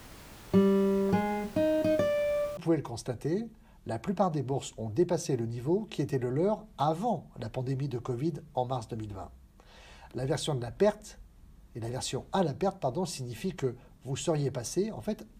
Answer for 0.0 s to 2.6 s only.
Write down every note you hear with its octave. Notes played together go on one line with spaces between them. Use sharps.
G3
G#3
D#4
D#4
D5